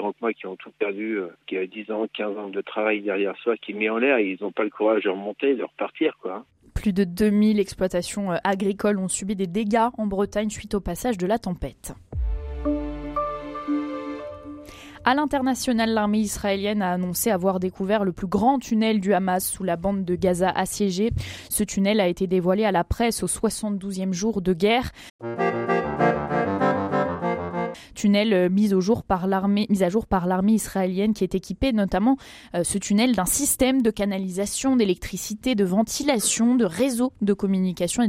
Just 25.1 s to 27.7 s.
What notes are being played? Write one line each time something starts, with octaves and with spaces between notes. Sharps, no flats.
A#2
F3 A#3 G4
A#2
F3 A#3 G4
D2
D3 F3 A#3
D2
D3 F3 A#3
G2
D3 G3 C4
G2
D3 G3 C4
F2
F3 A#3
F2
F3 A#3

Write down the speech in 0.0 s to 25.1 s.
grands que moi, qui ont tout perdu, euh, qui avaient 10 ans, 15 ans de travail derrière soi, qui mis en l'air et ils n'ont pas le courage de remonter, de repartir quoi. Plus de 2000 exploitations agricoles ont subi des dégâts en Bretagne suite au passage de la tempête. À l'international, l'armée israélienne a annoncé avoir découvert le plus grand tunnel du Hamas sous la bande de Gaza assiégée. Ce tunnel a été dévoilé à la presse au 72e jour de guerre.